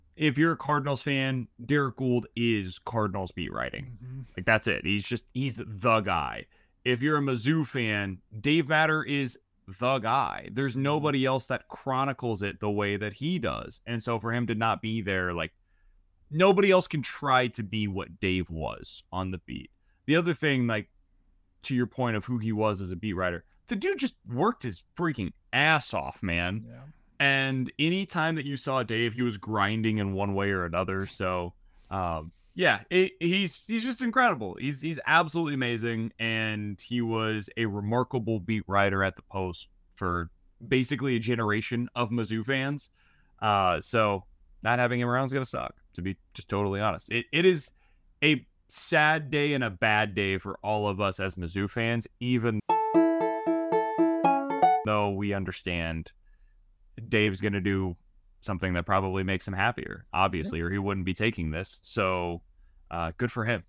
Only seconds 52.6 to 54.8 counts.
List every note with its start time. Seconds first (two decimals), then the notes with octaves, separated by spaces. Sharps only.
52.69 A4 A5
52.94 E4
53.20 A4
53.46 E4
53.72 A4
53.98 E4
54.24 C#4 G#5
54.50 A4
54.62 F#5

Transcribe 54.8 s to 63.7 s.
though we understand Dave's going to do something that probably makes him happier, obviously, or he wouldn't be taking this. So uh, good for him.